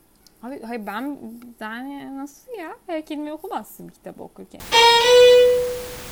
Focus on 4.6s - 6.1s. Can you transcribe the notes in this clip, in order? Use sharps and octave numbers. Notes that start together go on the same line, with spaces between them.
A#4
B4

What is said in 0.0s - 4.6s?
Abi hayır ben yani nasıl ya? Her kelimeyi okumazsın bir kitap okurken.